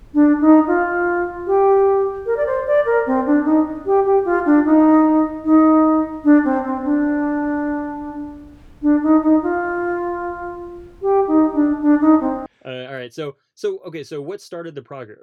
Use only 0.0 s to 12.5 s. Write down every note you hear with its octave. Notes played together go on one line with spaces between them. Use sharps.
D4
D#4
F4
G4
A#4
D5
C5
D5
A#4
C4
D4
D#4
G4
G4
F4
D4
D#4
D#4
D4
C4
C4
D4
D4
D#4
D#4
F4
G4
D#4
D4
D4
D#4
C4